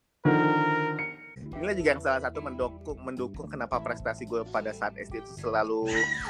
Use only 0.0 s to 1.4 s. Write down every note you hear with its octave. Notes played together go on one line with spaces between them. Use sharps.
D3 D#3 F3 A#4
C#7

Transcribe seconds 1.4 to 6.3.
inilah juga yang salah satu mendukung mendukung kenapa prestasi gue pada saat SD itu selalu